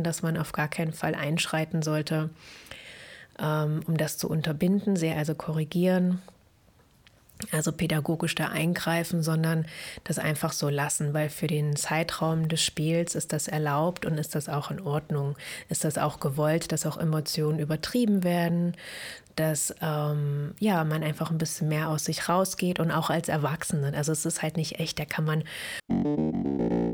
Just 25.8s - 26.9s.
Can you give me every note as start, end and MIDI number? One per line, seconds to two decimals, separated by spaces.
25.89 26.02 30
26.04 26.13 50
26.17 26.27 39
26.32 26.41 30
26.44 26.57 37
26.58 26.66 34
26.70 26.89 34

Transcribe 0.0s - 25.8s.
dass man auf gar keinen Fall einschreiten sollte, ähm, um das zu unterbinden, sie also korrigieren also pädagogisch da eingreifen, sondern das einfach so lassen, weil für den Zeitraum des Spiels ist das erlaubt und ist das auch in Ordnung. Ist das auch gewollt, dass auch Emotionen übertrieben werden, dass ähm, ja man einfach ein bisschen mehr aus sich rausgeht und auch als Erwachsene. Also es ist halt nicht echt, da kann man